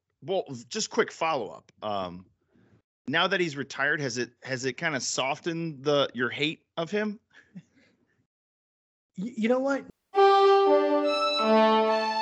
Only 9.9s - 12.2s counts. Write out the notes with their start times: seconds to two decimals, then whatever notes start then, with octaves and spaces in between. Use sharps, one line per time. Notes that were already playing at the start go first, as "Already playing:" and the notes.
10.15 G4
10.67 D4
11.08 E6
11.45 A3
11.88 A5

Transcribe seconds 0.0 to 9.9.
well, just quick follow up. Um, now that he's retired, has it has it kind of softened the your hate of him? You know what?